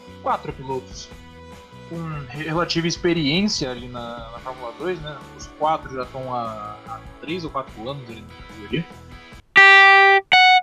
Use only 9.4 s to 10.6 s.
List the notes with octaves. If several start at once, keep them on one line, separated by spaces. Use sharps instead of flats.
G4
F#5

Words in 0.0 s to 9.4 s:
quatro pilotos com relativa experiência ali na, na Fórmula 2, né? Os quatro já estão há, há três ou quatro anos ali na categoria.